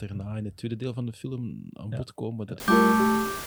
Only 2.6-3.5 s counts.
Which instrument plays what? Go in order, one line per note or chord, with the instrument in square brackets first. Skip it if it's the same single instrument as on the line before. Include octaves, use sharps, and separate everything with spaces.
[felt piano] G3 F4 A#4 [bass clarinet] A3 [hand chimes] D6 G6
[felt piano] G4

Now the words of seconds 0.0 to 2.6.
daarna in het tweede deel van de film aan Ja. bod komen. Dat